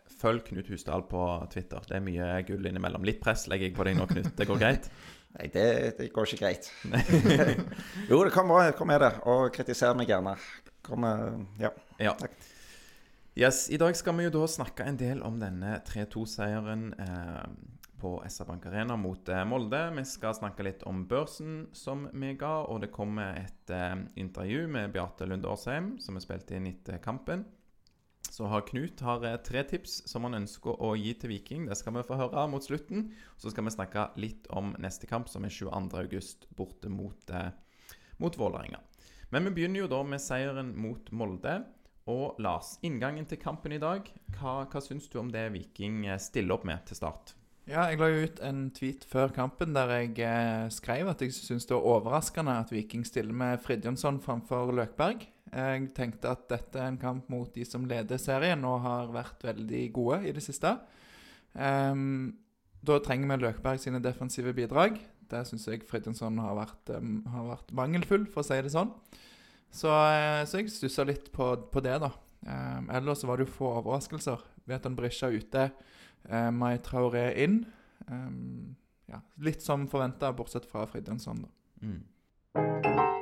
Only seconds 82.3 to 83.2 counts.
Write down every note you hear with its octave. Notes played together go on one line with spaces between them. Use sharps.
E1 D#3 D#4 G#4
F1 D2 G#4 E7
G4 A4 F#5 G5 A#5 C6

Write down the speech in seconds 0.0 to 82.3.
følg Knut Husdal på Twitter. Det er mye gull innimellom. Litt press legger jeg på deg nå, Knut. Det går greit? Nei, det, det går ikke greit. jo, det kom. Kom med det. Og kritiser meg gjerne. Eh, ja. Ja. Takk. Yes, I dag skal vi jo da snakke en del om denne 3-2-seieren eh, på SR Bank Arena mot eh, Molde. Vi skal snakke litt om børsen som vi ga, og det kommer et eh, intervju med Beate Lunde Årsheim, som vi spilte inn etter kampen. Så har Knut har eh, tre tips som han ønsker å gi til Viking. Det skal vi få høre mot slutten. Så skal vi snakke litt om neste kamp, som er 22.8 borte mot, eh, mot Vålerenga. Men vi begynner jo da med seieren mot Molde. Og Lars, inngangen til kampen i dag, hva, hva syns du om det Viking eh, stiller opp med til start? Ja, jeg la jo ut en tweet før kampen der jeg eh, skrev at jeg syns det var overraskende at Viking stiller med Fridjonsson framfor Løkberg. Jeg tenkte at dette er en kamp mot de som leder serien og har vært veldig gode i det siste. Um, da trenger vi Løkberg sine defensive bidrag. Der syns jeg Fridtjonsson har har vært mangelfull, for å si det sånn. Så, eh, så jeg stussa litt på, på det, da. Um, ellers var det jo få overraskelser. Veton Brisja ute, uh, Mai Traoré inn. Um, ja, litt som forventa, bortsett fra Fridtjonsson, da. Mm.